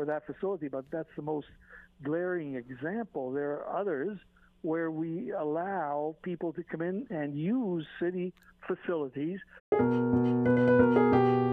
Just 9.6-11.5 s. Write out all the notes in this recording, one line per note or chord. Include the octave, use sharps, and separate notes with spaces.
G#4
B2 A#4
B2
B2 B4
B4
B4
B2 A#4
G#4
B2 G4